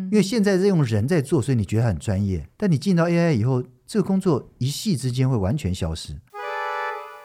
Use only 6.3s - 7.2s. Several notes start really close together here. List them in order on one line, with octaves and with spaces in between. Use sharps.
G#4 B4 D5 A4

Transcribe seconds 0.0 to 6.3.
因为现在是用人在做，所以你觉得很专业。但你进到 AI 以后，这个工作一系之间会完全消失。